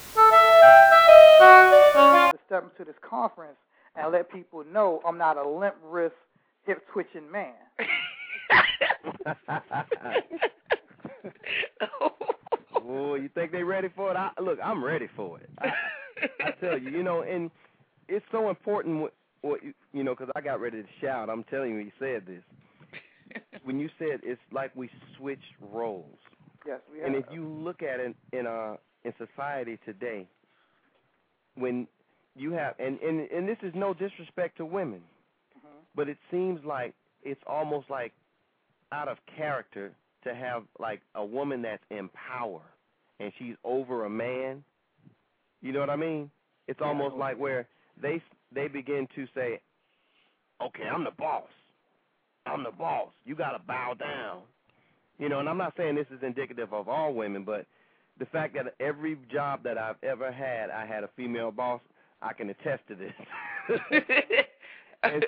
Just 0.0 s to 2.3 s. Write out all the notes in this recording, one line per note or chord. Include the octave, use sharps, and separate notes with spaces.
A4
E5
G5
E5
D#5
F#4
D5
C#4
F4